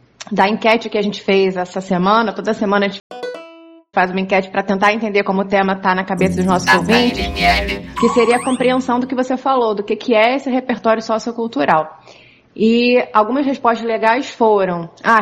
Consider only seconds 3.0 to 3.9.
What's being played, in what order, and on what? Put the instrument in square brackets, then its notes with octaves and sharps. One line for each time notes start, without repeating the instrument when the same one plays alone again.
[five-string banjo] B3
B4
E4